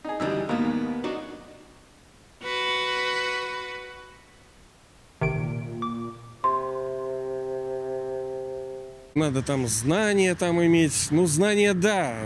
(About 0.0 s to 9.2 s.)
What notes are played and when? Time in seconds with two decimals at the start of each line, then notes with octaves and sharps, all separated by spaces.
0.04 D#4 G#4
0.20 F#2 D3 E3 G3 D#4 E6
0.49 D#2 G#2 B2 A#3 B3
1.04 F#3 D4 D#4 F#4 D5
2.43 F#4 B4
5.21 A1 C3 D#3 D7
5.35 A#2
5.82 D6
6.44 C3 C6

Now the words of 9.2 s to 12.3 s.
надо там знания там иметь. Ну, знания, да,